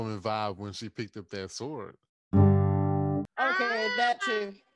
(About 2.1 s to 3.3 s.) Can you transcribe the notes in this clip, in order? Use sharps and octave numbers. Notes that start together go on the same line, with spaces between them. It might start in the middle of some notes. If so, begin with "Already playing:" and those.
G2 D3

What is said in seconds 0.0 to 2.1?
Woman vibe when she picked up that sword.